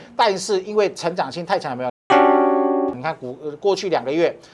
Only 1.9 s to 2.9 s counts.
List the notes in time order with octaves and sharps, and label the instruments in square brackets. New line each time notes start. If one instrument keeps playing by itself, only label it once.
[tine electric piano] C#4 D4 F#4 G4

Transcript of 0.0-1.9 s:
但是因为成长性太强，有没有？